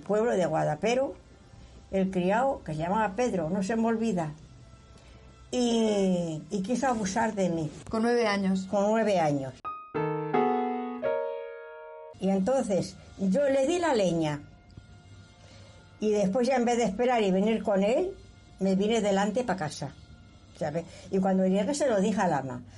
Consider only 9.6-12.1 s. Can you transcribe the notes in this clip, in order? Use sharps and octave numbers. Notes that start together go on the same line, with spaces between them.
D#6
D#3 A4
B3 F#4 G#4 A4
A#4 C#5 D#5